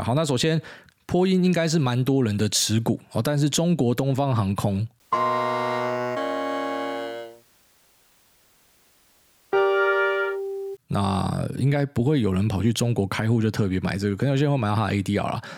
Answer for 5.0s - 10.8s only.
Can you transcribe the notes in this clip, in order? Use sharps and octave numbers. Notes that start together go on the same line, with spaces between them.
B2 A#3 D#5 C6
A#2 C#4
G4 A#4 D5